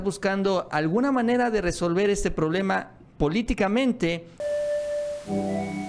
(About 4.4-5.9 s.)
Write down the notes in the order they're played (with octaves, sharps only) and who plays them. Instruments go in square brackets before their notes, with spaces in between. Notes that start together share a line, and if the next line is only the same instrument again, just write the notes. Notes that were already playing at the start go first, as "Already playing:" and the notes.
Already playing: [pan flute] D5
[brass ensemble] G2 E3 G3 [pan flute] F#5
[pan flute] E5
F#5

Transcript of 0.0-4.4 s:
buscando alguna manera de resolver este problema políticamente